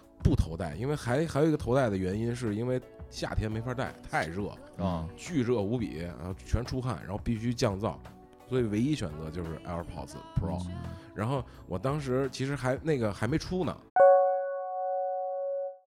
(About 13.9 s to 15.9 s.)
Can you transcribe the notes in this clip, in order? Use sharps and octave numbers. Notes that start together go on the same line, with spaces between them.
C#5 F#5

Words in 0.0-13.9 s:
不头戴，因为还还有一个头戴的原因，是因为夏天没法戴，太热，啊，巨热无比，然后全出汗，然后必须降噪，所以唯一选择就是 AirPods Pro。然后我当时其实还那个还没出呢，